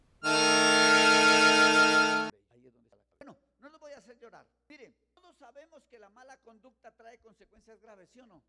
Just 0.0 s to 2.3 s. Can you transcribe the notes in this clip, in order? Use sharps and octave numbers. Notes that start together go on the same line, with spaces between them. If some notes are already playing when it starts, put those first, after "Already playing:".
D#3 A3 F6